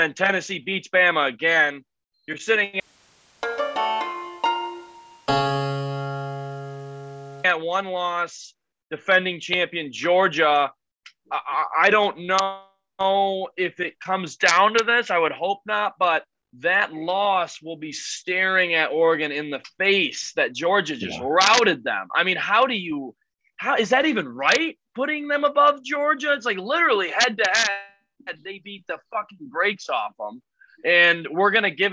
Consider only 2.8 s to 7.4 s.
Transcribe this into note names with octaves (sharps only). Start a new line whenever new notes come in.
A#3
C#4 D5
A3 F#4
F4
F4 A#5
C#3 C#4